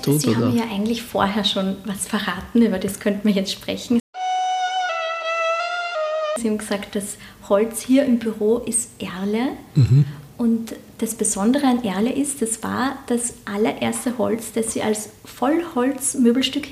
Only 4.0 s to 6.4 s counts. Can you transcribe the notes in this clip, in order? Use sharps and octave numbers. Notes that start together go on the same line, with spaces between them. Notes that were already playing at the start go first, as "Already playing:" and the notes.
F#5
E5
E5
F5
D#5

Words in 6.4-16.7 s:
Sie haben gesagt, das Holz hier im Büro ist Erle. Mhm. Und das Besondere an Erle ist, das war das allererste Holz, das Sie als Vollholzmöbelstück